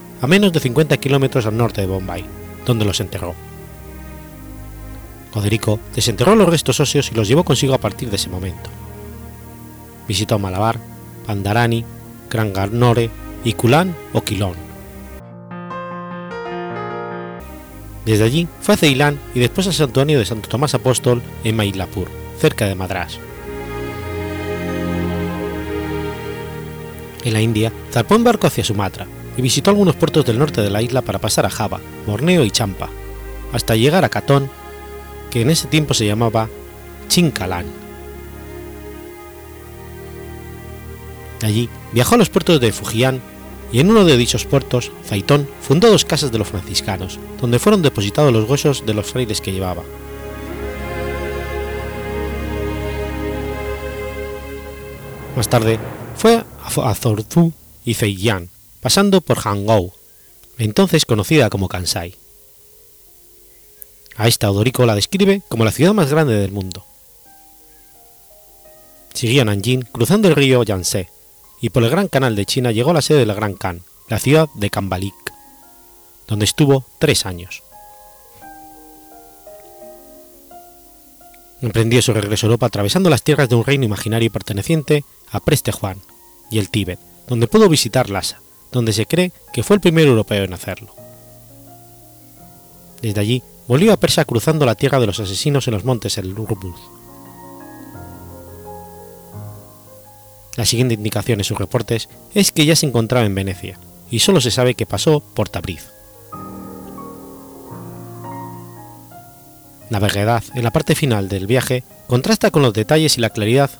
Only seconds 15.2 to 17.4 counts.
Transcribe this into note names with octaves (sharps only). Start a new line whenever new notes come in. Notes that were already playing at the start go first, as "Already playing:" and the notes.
Already playing: A#2 F3
F3
F3
F3 C5
F3
F3
F3 A#4
F4
F3
A#2
G#4
A#2 A#4
F3